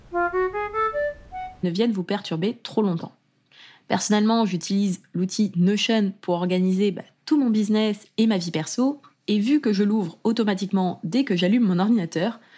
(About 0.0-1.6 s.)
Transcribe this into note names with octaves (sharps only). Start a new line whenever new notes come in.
F4
F#4
G#4
A4
D5
F#5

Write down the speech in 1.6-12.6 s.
ne vienne vous perturber trop longtemps. Personnellement, j'utilise l'outil Notion pour organiser bah, tout mon business et ma vie perso, et vu que je l'ouvre automatiquement dès que j'allume mon ordinateur,